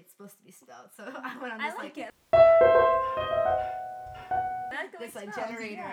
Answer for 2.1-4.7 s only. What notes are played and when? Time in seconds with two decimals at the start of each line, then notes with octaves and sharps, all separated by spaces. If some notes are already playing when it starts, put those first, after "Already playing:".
2.33 E5
2.61 C5
2.75 C5
3.17 D#5
3.31 E5
3.45 F#5
4.31 F#5